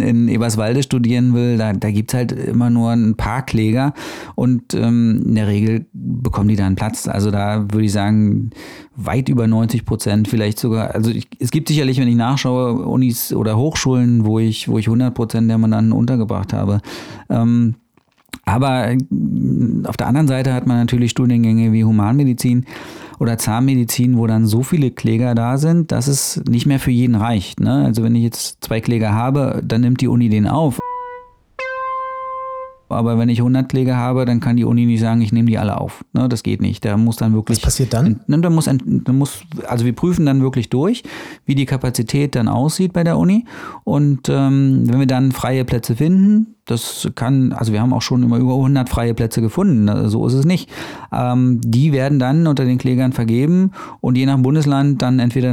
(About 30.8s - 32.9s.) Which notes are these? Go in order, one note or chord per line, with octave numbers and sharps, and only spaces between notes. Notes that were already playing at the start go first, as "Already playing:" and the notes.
Already playing: B4
C5